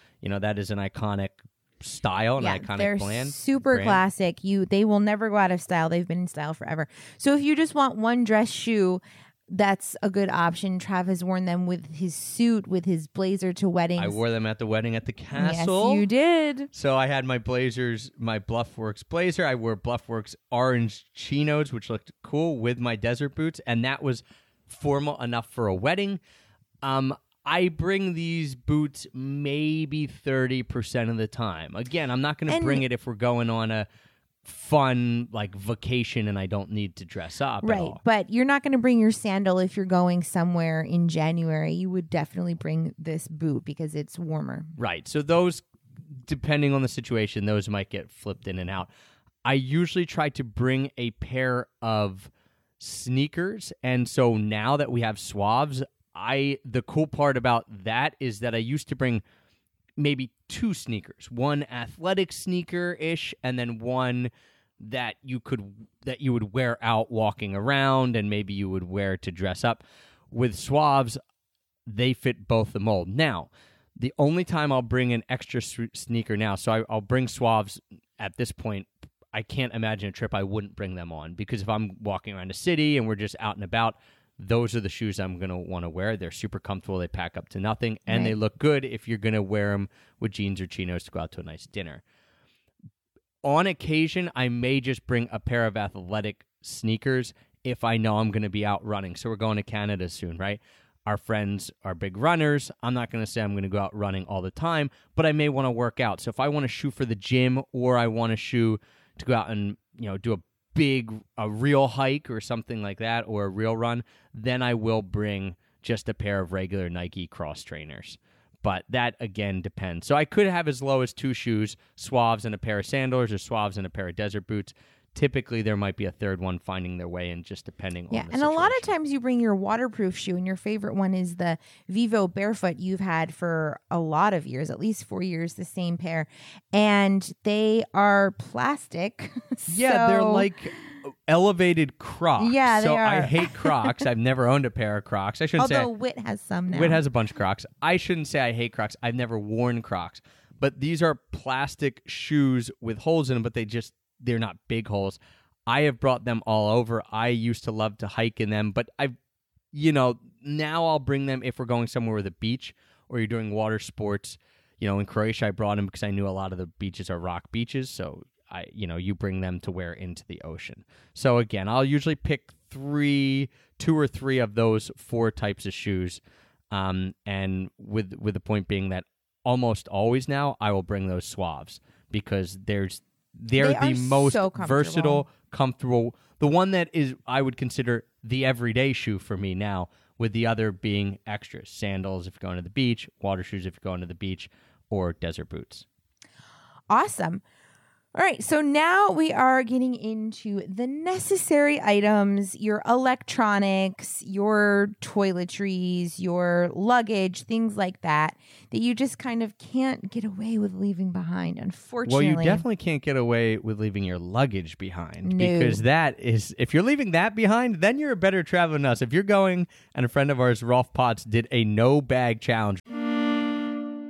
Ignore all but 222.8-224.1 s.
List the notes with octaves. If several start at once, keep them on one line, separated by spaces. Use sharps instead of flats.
A#3 D4